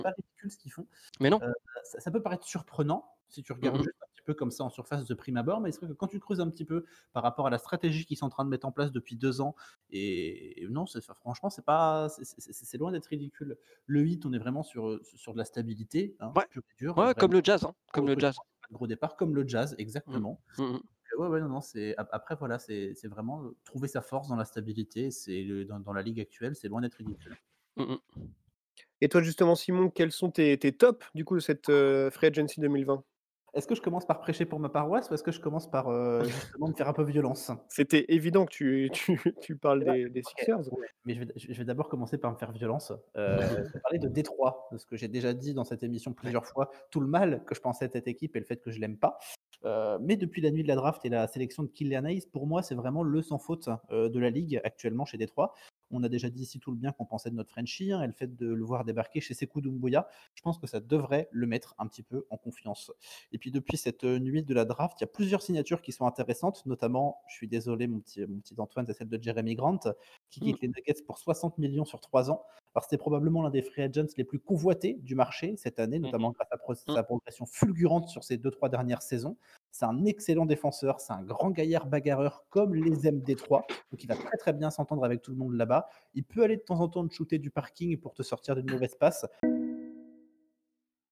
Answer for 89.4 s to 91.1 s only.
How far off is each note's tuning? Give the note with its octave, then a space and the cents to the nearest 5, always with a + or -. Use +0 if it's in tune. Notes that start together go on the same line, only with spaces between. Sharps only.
B3 +0 D#4 +15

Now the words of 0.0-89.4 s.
pas ridicule ce qu'ils font. Mais non. Euh, ça, ça peut paraître surprenant si tu regardes juste peu comme ça en surface de prime abord, mais c'est vrai que quand tu creuses un petit peu par rapport à la stratégie qu'ils sont en train de mettre en place depuis deux ans, et, et non, franchement, c'est pas, c'est- loin d'être ridicule. Le hit, on est vraiment sur, sur de la stabilité, hein, Ouais. pure et dure, Ouais, vraiment. comme le jazz, hein, comme le jazz. gros départ, comme le jazz, exactement. Mm, mm. Donc, euh, ouais, ouais, non, non, c'est après voilà, c'est c'est vraiment euh, trouver sa force dans la stabilité. C'est dans, dans la ligue actuelle, c'est loin d'être ridicule. Et toi, justement, Simon, quels sont tes, tes tops du coup de cette euh, Free Agency 2020 Est-ce que je commence par prêcher pour ma paroisse ou est-ce que je commence par euh, justement me faire un peu violence? C'était évident que tu, tu, tu parles des, des Sixers. mais je vais, je vais d'abord commencer par me faire violence. Euh, je vais parler de Détroit, parce que j'ai déjà dit dans cette émission plusieurs fois tout le mal que je pensais à cette équipe et le fait que je l'aime pas. Euh, mais depuis la nuit de la draft et la sélection de Kylian Hayes, pour moi, c'est vraiment le sans faute euh, de la ligue actuellement chez Détroit. On a déjà dit ici tout le bien qu'on pensait de notre Frenchie, hein, et le fait de le voir débarquer chez Sekou Doumbouya, je pense que ça devrait le mettre un petit peu en confiance. Et puis depuis cette euh, nuit de la draft, il y a plusieurs signatures qui sont intéressantes, notamment, je suis désolé mon petit, mon petit Antoine, c'est celle de Jeremy Grant, qui quitte les Nuggets pour 60 millions sur 3 ans. Alors c'était probablement l'un des free agents les plus convoités du marché cette année, notamment grâce à pro- sa progression fulgurante sur ces deux trois dernières saisons. C'est un excellent défenseur, c'est un grand gaillard bagarreur comme les aime Détroit, donc il va très très bien s'entendre avec tout le monde là-bas. Il peut aller de temps en temps te shooter du parking pour te sortir d'une mauvaise passe.